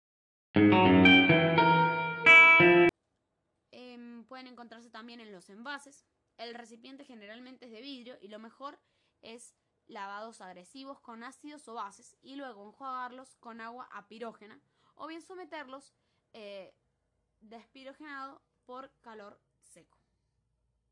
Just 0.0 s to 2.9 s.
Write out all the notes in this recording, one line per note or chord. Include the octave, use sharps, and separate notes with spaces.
G#2
F#3
F#2
G5
E3
A#4
E4
F3